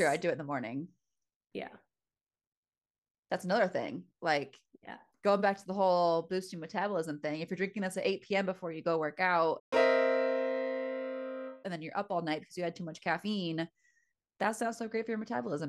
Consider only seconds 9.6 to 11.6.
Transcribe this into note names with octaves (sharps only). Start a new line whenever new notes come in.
C4 A#4 D#5 E5